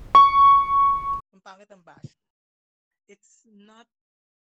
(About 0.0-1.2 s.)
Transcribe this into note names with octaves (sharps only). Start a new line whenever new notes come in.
C#6